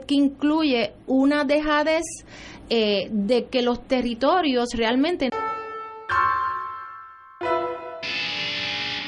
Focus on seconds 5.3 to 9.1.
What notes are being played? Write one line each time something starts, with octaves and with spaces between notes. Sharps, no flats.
A4
C6 C#6 E6 F6 G6 A6
F4 B4 E5
D4 G#4